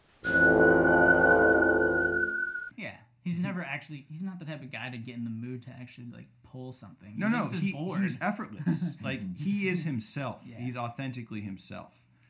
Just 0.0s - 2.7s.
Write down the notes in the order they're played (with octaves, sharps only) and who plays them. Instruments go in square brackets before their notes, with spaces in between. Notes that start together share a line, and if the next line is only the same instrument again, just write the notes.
[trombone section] A1 F2 [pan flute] F#6